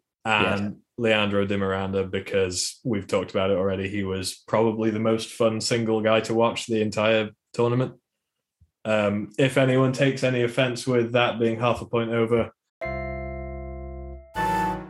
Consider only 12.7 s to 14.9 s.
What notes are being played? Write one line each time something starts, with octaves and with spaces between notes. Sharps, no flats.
C2 F4 C5 E5 C7
A1 D#3 E3 F#3 A5 F#6 A6